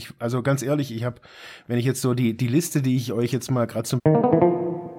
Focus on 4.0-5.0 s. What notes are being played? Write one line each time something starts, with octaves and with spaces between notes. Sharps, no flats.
D#3
A#3
B3
E3
F3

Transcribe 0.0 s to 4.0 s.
Ich, also ganz ehrlich, ich habe, wenn ich jetzt so die die Liste, die ich euch jetzt mal gerade so ein